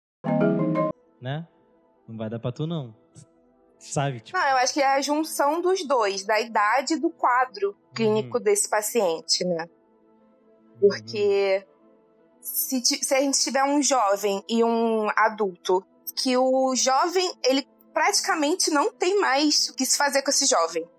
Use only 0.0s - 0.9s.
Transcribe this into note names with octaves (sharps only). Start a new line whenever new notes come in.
D#3 G3 A#3 C4 D#5
F3 G3 E4 G#4 E5
E3 D#4
C#5 D#5 C6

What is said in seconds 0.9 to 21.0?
né? Não vai dar pra tu, não. Sabe? Tipo, Não, eu acho que é a junção dos dois, da idade e do quadro clínico desse paciente, né? Porque se, ti- se a gente tiver um jovem e um adulto, que o jovem, ele praticamente não tem mais o que se fazer com esse jovem.